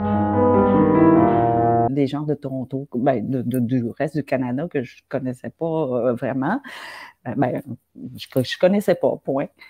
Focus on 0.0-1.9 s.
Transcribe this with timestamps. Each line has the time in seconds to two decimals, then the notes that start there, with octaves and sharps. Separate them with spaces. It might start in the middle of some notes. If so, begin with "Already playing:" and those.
Already playing: G2 G#3
0.13 G#2
0.33 B3
0.54 G3
0.74 D#3
0.95 E4
1.15 A#2
1.35 A#2
1.56 A#2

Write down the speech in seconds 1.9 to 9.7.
des gens de Toronto, ben, du reste du Canada que je connaissais pas euh, vraiment. Euh, ben, je, ne connaissais pas, point.